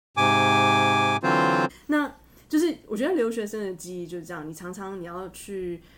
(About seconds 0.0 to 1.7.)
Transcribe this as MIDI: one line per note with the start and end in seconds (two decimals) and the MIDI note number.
0.17 1.17 44
0.17 1.17 48
0.17 1.17 80
0.17 1.17 86
1.23 1.65 50
1.23 1.65 52
1.23 1.65 54
1.23 1.65 60
1.23 1.65 65
1.23 1.65 72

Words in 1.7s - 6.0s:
那就是我觉得留学生的记忆就是这样，你常常你要去